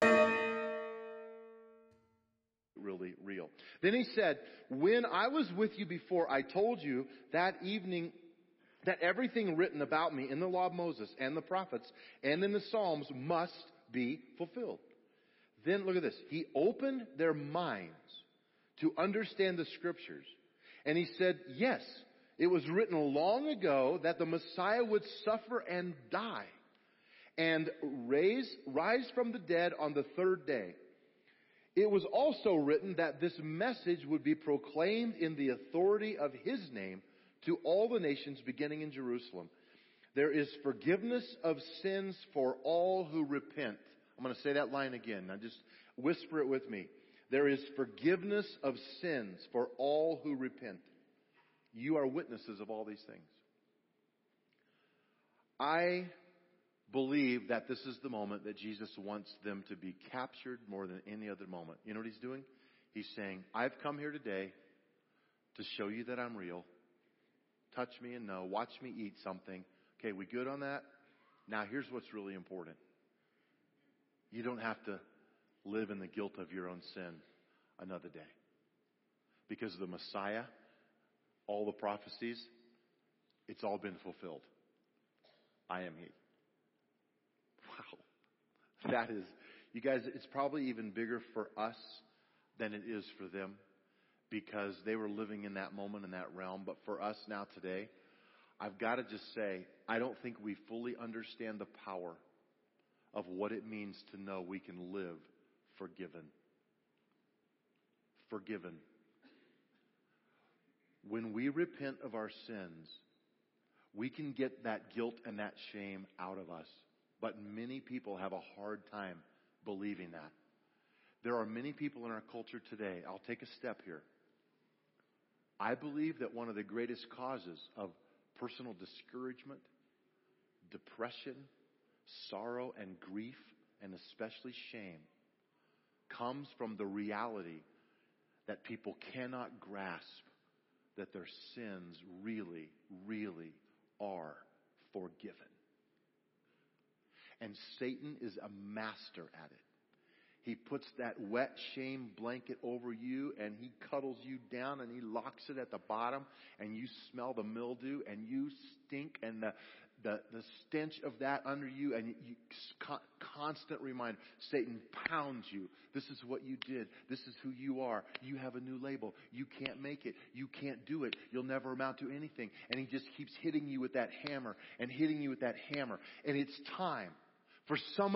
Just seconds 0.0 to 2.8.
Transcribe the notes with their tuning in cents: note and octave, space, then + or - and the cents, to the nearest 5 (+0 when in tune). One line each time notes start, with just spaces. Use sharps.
A3 +40 D#5 +0